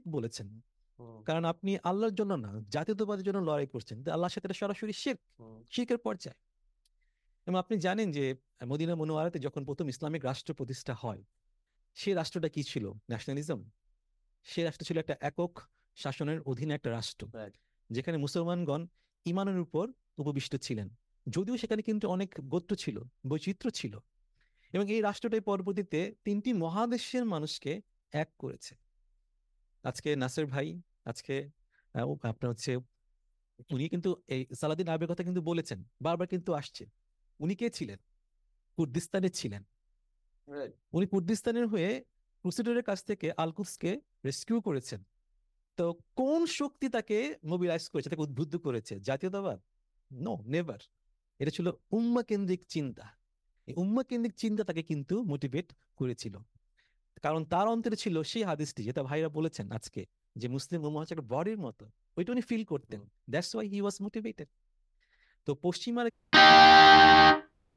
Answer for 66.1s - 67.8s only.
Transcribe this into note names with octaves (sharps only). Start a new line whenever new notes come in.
D#4 G4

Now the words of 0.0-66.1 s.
বলেছেন। কারণ আপনি আল্লাহর জন্য না জাতীয়তাবাদের জন্য লড়াই করছেন আল্লাহর সাথে সরাসরি শিরক শিরকের পর্যায়ে। এবং আপনি জানেন যে মদিনা মনোয়ারাতে যখন প্রথম ইসলামিক রাষ্ট্র প্রতিষ্ঠা হয় সেই রাষ্ট্রটা কি ছিল? ন্যাশনালিজম? সেই রাষ্ট্র ছিল একটা একক শাসনের অধীনে একটা রাষ্ট্র যেখানে মুসলমানগণ ইমানের উপর উপবিষ্ট ছিলেন। যদিও সেখানে কিন্তু অনেক গোত্র ছিল বৈচিত্র্য ছিল। এবং এই রাষ্ট্রটাই পরবর্তীতে তিনটি মহাদেশের মানুষকে এক করেছে। আজকে নাসের ভাই আজকে আপনার হচ্ছে উনি কিন্তু এই সালাদিন আবের কথা কিন্তু বলেছেন বারবার কিন্তু আসছে। উনি কে ছিলেন? কুর্দিস্তানের ছিলেন। উনি কুর্দিস্তানের হয়ে ক্রুসেডারের কাছ থেকে আলকুদসকে রেস্কিউ করেছেন। তো কোন শক্তি তাকে মোবিলাইজ করেছে, তাকে উদ্বুদ্ধ করেছে? জাতীয়তাবাদ? নো নেভার এটা ছিল উম্মা কেন্দ্রিক চিন্তা। এই উম্মা কেন্দ্রিক চিন্তা তাকে কিন্তু মোটিভেট করেছিল। কারণ তার অন্তরে ছিল সেই হাদিসটি, যেটা ভাইরা বলেছেন আজকে, যে মুসলিম উম্মা হচ্ছে একটা বডির মতো। ওইটা উনি ফিল করতেন। That's why he was motivated তো পশ্চিমারা